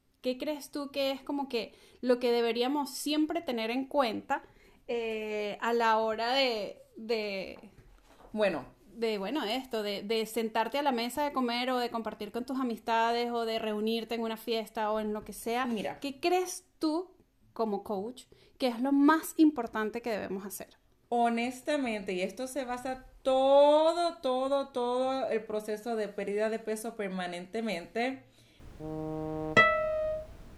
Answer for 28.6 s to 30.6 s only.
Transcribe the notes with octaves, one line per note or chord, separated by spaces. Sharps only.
D#3
D#5 E5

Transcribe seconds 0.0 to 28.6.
¿Qué crees tú que es como que lo que deberíamos siempre tener en cuenta eh, a la hora de, de... Bueno, de, bueno, esto, de, de, sentarte a la mesa de comer o de compartir con tus amistades o de reunirte en una fiesta o en lo que sea. Mira. ¿Qué crees tú, como coach, que es lo más importante que debemos hacer? Honestamente, y esto se basa todo, todo, todo el proceso de pérdida de peso permanentemente,